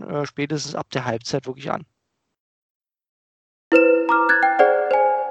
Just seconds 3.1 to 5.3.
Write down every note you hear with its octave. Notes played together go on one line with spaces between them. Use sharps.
E4 B4 C5 E7
A#5 D6 F6
F#6 G#6 A6
G5
G#4 C5 D5 F#5
C5 G#5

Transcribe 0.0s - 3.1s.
äh, spätestens ab der Halbzeit wirklich an.